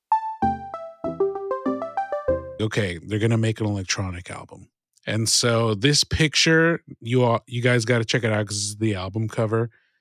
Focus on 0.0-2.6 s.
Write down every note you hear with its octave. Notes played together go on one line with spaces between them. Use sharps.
A5
E2 C3 A3 G5
E5
E2 C3 E3 E5
G4
G4
C5
A2 G3 C4 D5
E5
G5
D5
E2 C3 E3 C5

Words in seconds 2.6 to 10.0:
okay, they're to make an electronic album. And so this picture, you all you guys got to check it out cuz it's the album cover